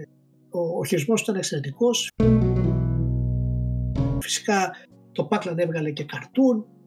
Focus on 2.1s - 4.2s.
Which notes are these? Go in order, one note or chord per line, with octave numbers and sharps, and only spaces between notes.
B1 B2 A3
F#3
F#3
E3
E1 C#3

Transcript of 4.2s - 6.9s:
Φυσικά το Pac-Land έβγαλε και καρτούν